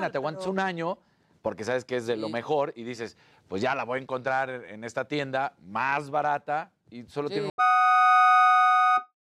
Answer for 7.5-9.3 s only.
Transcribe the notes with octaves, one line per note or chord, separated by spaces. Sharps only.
F#5 D#6